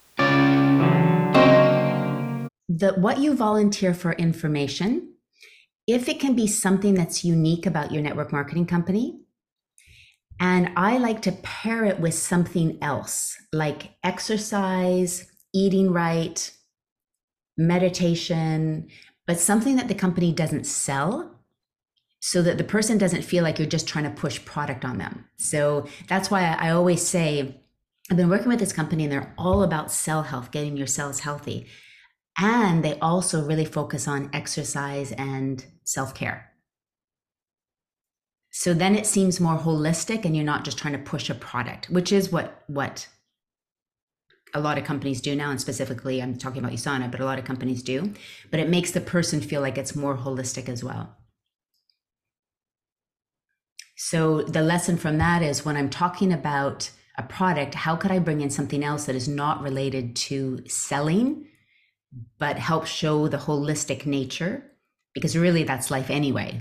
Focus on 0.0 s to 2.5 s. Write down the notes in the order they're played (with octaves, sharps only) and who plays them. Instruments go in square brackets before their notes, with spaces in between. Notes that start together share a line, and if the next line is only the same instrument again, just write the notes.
[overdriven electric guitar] C#3 F4 [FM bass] C#4 [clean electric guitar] D5
[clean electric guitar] D3 F#3 [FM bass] E3
[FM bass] C#3 [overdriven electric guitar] A#3 [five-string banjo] C4 F#4 D#5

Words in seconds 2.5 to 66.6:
the what you volunteer for information, if it can be something that's unique about your network marketing company, and I like to pair it with something else like exercise, eating right, meditation, but something that the company doesn't sell so that the person doesn't feel like you're just trying to push product on them. So that's why I always say, I've been working with this company and they're all about cell health, getting your cells healthy. And they also really focus on exercise and self care. So then it seems more holistic and you're not just trying to push a product, which is what, what a lot of companies do now. And specifically, I'm talking about USANA, but a lot of companies do. But it makes the person feel like it's more holistic as well. So the lesson from that is when I'm talking about a product, how could I bring in something else that is not related to selling, but help show the holistic nature? Because really, that's life anyway.